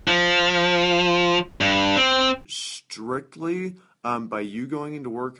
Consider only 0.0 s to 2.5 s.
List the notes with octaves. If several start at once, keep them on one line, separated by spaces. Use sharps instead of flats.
F3
G2
C4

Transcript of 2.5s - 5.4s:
strictly um, by you going into work